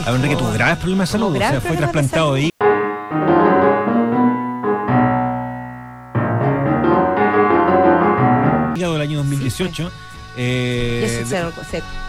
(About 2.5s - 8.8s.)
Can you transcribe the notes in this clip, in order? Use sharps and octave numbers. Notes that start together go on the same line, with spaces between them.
G#2 G#3
D#3 D#4
F#3
F2 F3
G#3
F#2 F#3
F#3
G#2 G#3
A#2 A#3
B2 B3
G#2 G#3
B1 B2
A#1 A#2
C#2 C#3
D#2 D#3
F3
F#2 F#3
G#2 G#3
G#2 G#3
F2 F3
F#2 F#3
F2 F3
G#2 G#3
B1 B2
C#3
D#2 D#3